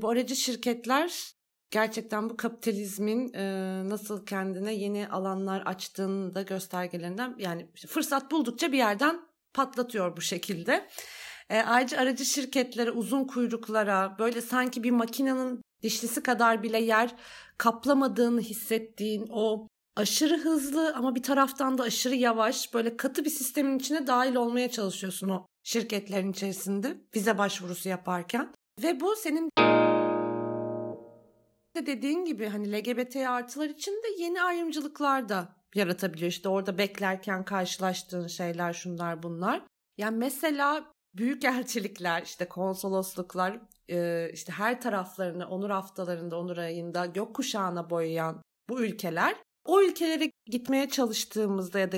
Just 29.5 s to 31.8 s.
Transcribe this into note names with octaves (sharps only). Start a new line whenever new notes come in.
A#2 G#3 D#4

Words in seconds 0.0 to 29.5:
bu aracı şirketler gerçekten bu kapitalizmin e, nasıl kendine yeni alanlar açtığını da göstergelerinden yani fırsat buldukça bir yerden patlatıyor bu şekilde. E, ayrıca aracı şirketlere uzun kuyruklara böyle sanki bir makinenin dişlisi kadar bile yer kaplamadığını hissettiğin o aşırı hızlı ama bir taraftan da aşırı yavaş böyle katı bir sistemin içine dahil olmaya çalışıyorsun o şirketlerin içerisinde vize başvurusu yaparken. Ve bu senin